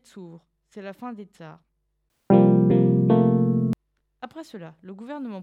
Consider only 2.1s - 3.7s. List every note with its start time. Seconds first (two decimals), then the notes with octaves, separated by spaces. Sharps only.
2.30 C3 F3 G3 A#3
2.70 C3 F3 A#3
3.09 C3 F3 A3 A#3